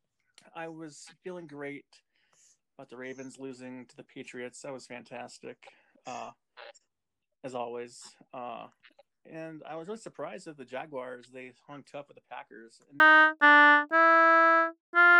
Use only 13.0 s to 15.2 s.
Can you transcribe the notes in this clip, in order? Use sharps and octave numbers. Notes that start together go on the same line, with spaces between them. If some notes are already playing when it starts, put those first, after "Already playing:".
Already playing: D#4
D4
E4
F4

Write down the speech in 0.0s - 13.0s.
I was feeling great about the Ravens losing to the Patriots. That was fantastic, uh, as always. Uh, and I was really surprised that the Jaguars they hung tough with the Packers, and